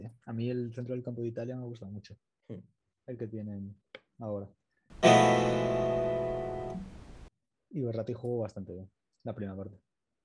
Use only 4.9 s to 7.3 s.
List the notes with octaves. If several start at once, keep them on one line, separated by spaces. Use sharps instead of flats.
B2 E3 F3 G#3 A3 B3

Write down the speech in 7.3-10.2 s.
Y Berratti jugó bastante bien la primera parte.